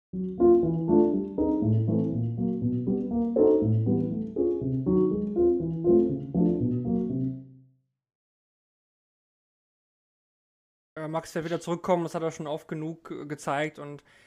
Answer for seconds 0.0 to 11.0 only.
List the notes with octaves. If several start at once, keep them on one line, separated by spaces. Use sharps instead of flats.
F#3
A#3 C#4 F4
E3
A3 D4 F4
G3
C4 D#4 G#4
A2
E3 A3 C4
A#2
F#3 A#3
B2
G3 B3
A#3
D#4 F#4 A4 C5
A2
E3 G3 B3
A3
C#4 F4 G#4
C3
D#3 F#3
G#3
C4 F4
E3
A3 C4 F4
C#3
F3 A3 D4 F4
B2
F#3 A#3
C3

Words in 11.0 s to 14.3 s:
Max wird wieder zurückkommen, das hat er schon oft genug äh, gezeigt und